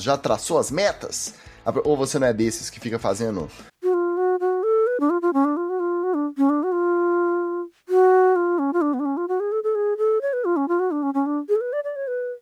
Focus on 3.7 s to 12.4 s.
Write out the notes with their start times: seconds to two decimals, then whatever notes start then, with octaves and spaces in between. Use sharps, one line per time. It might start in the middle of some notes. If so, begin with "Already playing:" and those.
3.83 F#4
3.94 F4
4.17 F#4
4.40 F#4
4.63 A4
4.87 B4
5.00 D4
5.10 F4
5.22 F4
5.33 C#4
5.45 D4
5.57 F4
5.69 F#4
5.80 F4
6.03 F#4
6.14 D4
6.38 C#4
6.50 D4
6.63 F#4
6.72 F4
7.89 F#4
8.36 F4
8.59 C#4
8.73 F4
8.81 D4
8.94 B3
9.00 D4
9.05 C#4
9.17 F4
9.28 F#4
9.40 G#4
9.52 A4
9.64 A4
9.75 G#4
9.98 A4
10.22 C#5
10.33 B4
10.45 F4
10.56 C#4
10.68 F4
10.80 F#4
10.91 D4
11.03 C#4
11.14 C#4
11.26 D4
11.49 G#4
11.56 A4
11.61 B4
11.73 D5
11.84 D5
11.96 C#5
12.07 B4